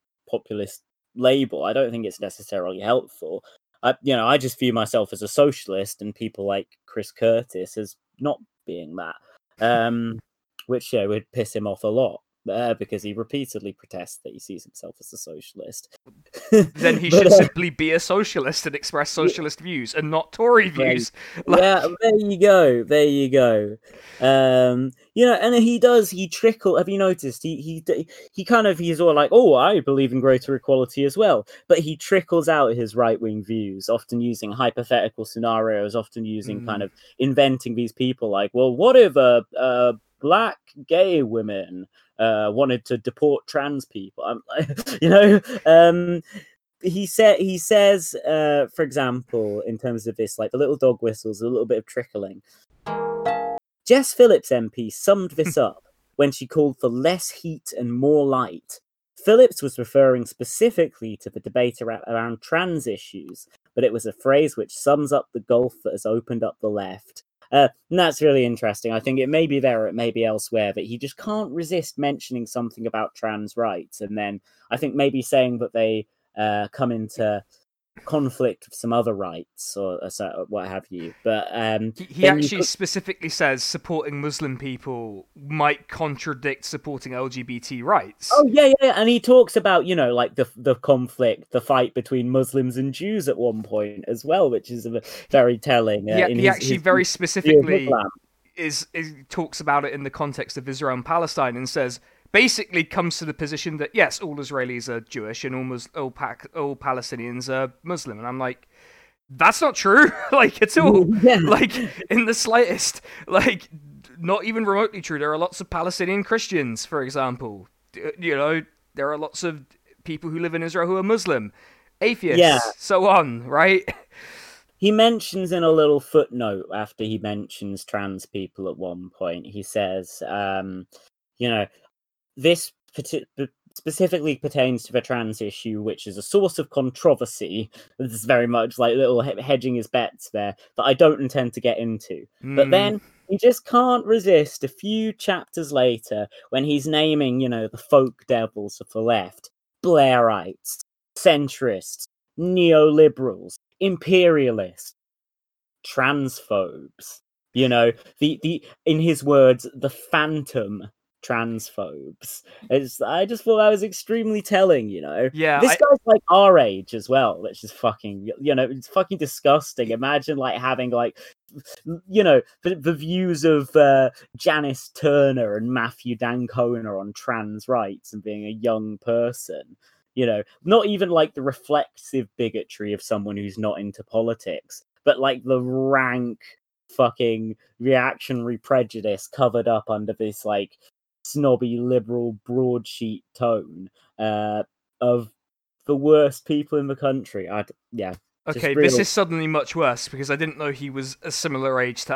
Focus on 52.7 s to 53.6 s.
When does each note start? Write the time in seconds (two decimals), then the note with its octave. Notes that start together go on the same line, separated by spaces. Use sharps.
52.86 E3 G#3 A#3
53.25 C#4 A#4 F5 A5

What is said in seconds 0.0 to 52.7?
populist label. I don't think it's necessarily helpful. I, you know, I just view myself as a socialist, and people like Chris Curtis as not being that, um, which yeah would piss him off a lot uh, because he repeatedly protests that he sees himself as a socialist. then he But, should uh, simply be a socialist and express socialist views and not Tory views. Like- yeah, there you go. There you go. Um, you know, and he does. He trickle. Have you noticed? He he he kind of he's all like, "Oh, I believe in greater equality as well," but he trickles out his right wing views, often using hypothetical scenarios, often using Mm. kind of inventing these people like, "Well, what if a, a black gay women uh, wanted to deport trans people?" I'm, you know, um, he said he says uh for example in terms of this like the little dog whistles a little bit of trickling